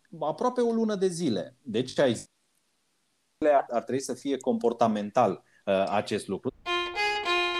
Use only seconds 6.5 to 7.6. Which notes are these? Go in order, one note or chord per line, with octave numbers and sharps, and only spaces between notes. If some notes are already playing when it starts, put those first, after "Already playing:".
F4
G#4
F4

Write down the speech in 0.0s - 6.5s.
aproape o lună de zile. Deci ai zis, ar, ar trebui să fie comportamental uh, acest lucru.